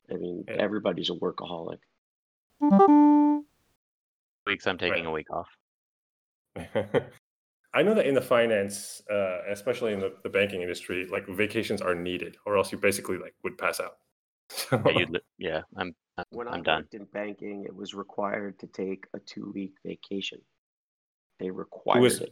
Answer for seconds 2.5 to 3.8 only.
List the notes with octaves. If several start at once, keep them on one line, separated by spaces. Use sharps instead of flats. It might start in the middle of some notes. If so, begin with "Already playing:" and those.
D4
G3
G4
D4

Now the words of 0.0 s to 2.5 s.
I mean, Yeah. everybody's a workaholic.